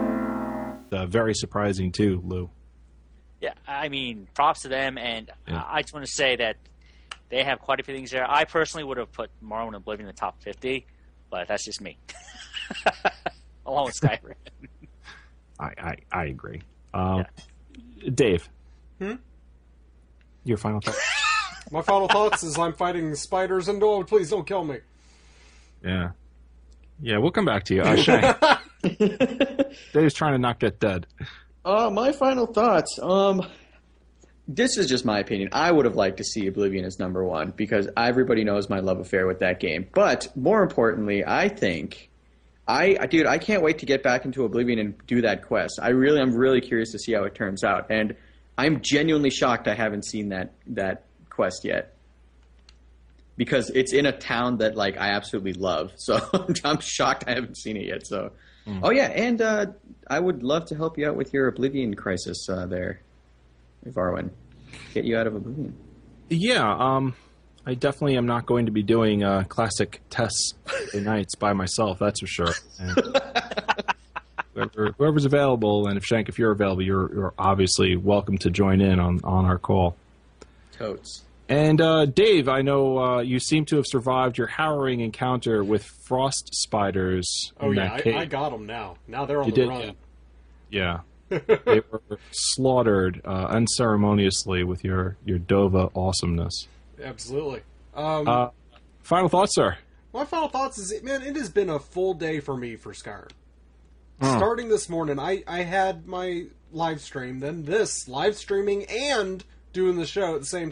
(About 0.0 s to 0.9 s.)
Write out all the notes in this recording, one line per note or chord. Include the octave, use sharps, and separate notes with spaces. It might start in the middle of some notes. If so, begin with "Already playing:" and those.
Already playing: B1 B2 A3 C4 E4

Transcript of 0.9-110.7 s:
uh, very surprising too, Lou. Yeah, I mean, props to them, and Yeah. I just want to say that they have quite a few things there. I personally would have put Morrowind and Oblivion in the top 50, but that's just me. Along with Skyrim. I I, I agree. Um, Dave, Hmm? your final thought? My final thoughts is I'm fighting spiders and oh, please don't kill me. yeah, yeah, we'll come back to you. Uh, Shank. Dave's trying to not get dead. Uh, my final thoughts. Um, this is just my opinion. I would have liked to see Oblivion as number one because everybody knows my love affair with that game. But more importantly, I think, I dude, I can't wait to get back into Oblivion and do that quest. I really, I'm really curious to see how it turns out, and I'm genuinely shocked I haven't seen that that quest yet. Because it's in a town that like I absolutely love, so I'm shocked I haven't seen it yet. So, oh yeah, and uh, I would love to help you out with your Oblivion crisis uh, there, Varwin. Get you out of Oblivion. Yeah, um, I definitely am not going to be doing uh, classic tests nights by myself. That's for sure. Whoever, whoever's available, and if Shank, if you're available, you're, you're obviously welcome to join in on, on our call. Totes. And uh, Dave, I know uh, you seem to have survived your harrowing encounter with frost spiders. Oh yeah. I, I got them now. Now they're on You the did, run. Yeah. they were slaughtered uh, unceremoniously with your, your Dova awesomeness. Absolutely. Um, Uh, final thoughts, sir. My final thoughts is, man, it has been a full day for me for Skyrim. Huh. Starting this morning, I, I had my live stream, then this live streaming and doing the show at the same